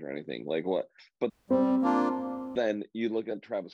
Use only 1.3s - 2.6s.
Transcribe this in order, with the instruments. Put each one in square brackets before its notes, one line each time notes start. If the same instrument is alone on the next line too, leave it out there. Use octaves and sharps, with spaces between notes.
[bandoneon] G3 [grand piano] C4 C5
[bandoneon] A#3 D4 F4